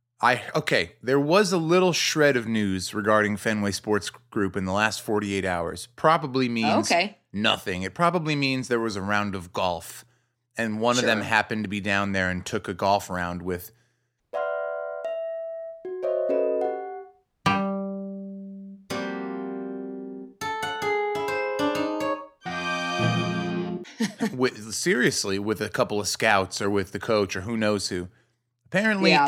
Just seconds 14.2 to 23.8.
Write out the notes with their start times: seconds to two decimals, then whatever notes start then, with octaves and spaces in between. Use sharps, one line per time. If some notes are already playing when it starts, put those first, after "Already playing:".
14.33 B4 D5 E5 F#5 C6 F6
15.05 E5
15.85 F#4
16.03 C5 C#5 D#5 E5
16.29 C#4 F#4 A4 B4 D#5
16.61 G4 F#5
17.46 G3
18.90 F3 G3 A#3 C4 F#4 G4
20.41 A4
20.62 F#5
20.82 G#4
21.15 E4
21.28 C5
21.59 D4
21.75 D#4
22.00 C#5
22.46 F2 D#5 F#5 D6 G6 A#6
22.99 A#2 E3 F3 G#3 F4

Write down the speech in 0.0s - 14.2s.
I okay, there was a little shred of news regarding Fenway Sports Group in the last 48 hours. Probably means okay. nothing. It probably means there was a round of golf and one sure. of them happened to be down there and took a golf round with